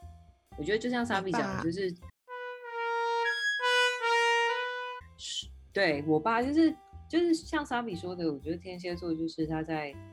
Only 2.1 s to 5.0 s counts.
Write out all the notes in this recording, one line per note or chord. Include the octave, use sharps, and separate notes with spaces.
B4
A#4
G#6
B4
A#4
B4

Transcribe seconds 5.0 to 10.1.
是对我爸，就是就是像沙比说的，我觉得天蝎座就是他在。